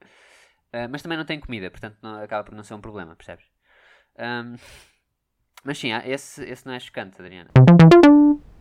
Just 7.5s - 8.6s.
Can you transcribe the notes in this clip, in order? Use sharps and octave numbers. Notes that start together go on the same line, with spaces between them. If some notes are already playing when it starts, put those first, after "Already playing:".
C3
F3
E3
F4
D4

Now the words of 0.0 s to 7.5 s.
Ah, mas também não tem comida, portanto não- acaba por não ser um problema, percebes? Ahm, mas sim, esse, esse não é chocante, Adriana.